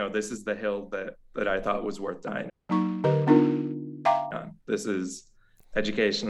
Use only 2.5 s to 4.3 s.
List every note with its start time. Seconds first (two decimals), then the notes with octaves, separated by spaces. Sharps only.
2.69 F#3 A#3 D#4 C#6
3.04 D3 G4 A#4 B4 D#5
3.27 B3 D4 D#4 F4 A#4
4.05 E5 F5 G5 A#5 C6 D6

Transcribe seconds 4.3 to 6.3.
on. This is education